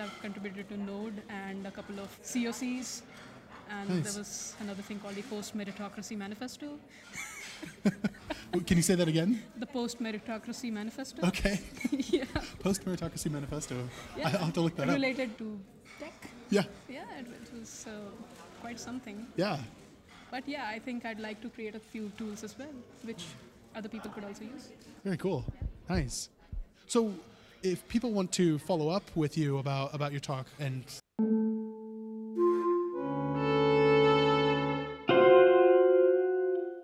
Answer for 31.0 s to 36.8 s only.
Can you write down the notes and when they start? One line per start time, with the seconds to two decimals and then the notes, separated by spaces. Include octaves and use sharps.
31.19 A3
32.36 F4
32.94 D2 C#4 B4
33.38 A4
35.09 F4 F#4 C5 C6